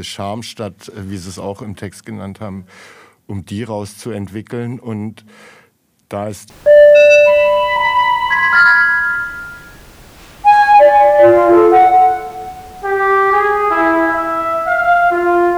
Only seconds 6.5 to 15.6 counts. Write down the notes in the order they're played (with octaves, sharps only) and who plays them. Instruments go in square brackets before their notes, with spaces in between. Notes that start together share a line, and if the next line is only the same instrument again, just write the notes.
[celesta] D5
[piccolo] E7
B5
[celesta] A#5
C6 G#6 B6
F6 G#6 A6
[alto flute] G#5
D5
F4
A4
F#5
[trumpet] G4
G#4
E4
E5
F5
F4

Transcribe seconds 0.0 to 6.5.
Charmstadt, äh, wie sie es auch im Text genannt haben, um die rauszuentwickeln. Und da ist